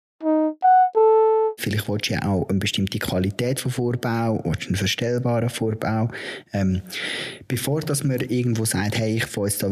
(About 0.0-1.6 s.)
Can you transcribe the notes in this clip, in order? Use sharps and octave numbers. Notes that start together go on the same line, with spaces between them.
D#4
F#5
A4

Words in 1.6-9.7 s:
vielleicht willst du ja auch eine bestimmte Qualität von Vorbau, willst einen verstellbaren Vorbau, ähm, bevor dass man irgendwo sagt, hey, ich will jetzt da